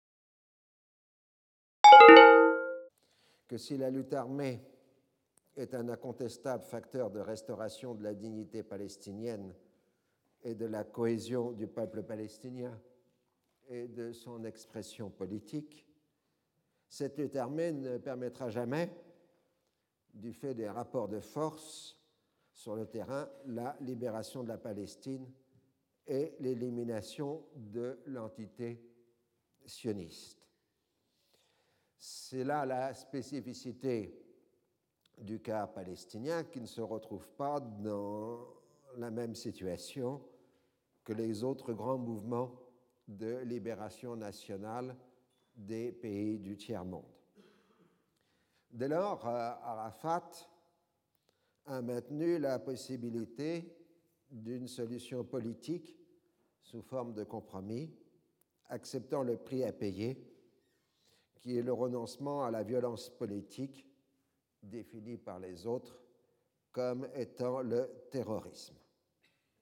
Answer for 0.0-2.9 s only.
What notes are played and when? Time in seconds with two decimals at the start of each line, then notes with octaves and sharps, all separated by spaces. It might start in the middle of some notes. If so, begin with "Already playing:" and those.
1.84 G#5
1.92 C5
2.00 A#4
2.09 E4
2.17 C5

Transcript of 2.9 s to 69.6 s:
que si la lutte armée est un incontestable facteur de restauration de la dignité palestinienne et de la cohésion du peuple palestinien et de son expression politique, cette lutte armée ne permettra jamais, du fait des rapports de force sur le terrain, la libération de la Palestine et l'élimination de l'entité sioniste. C'est là la spécificité du cas palestinien qui ne se retrouve pas dans la même situation que les autres grands mouvements de libération nationale des pays du tiers-monde. Dès lors, euh, Arafat a maintenu la possibilité d'une solution politique sous forme de compromis, acceptant le prix à payer, qui est le renoncement à la violence politique définie par les autres comme étant le terrorisme.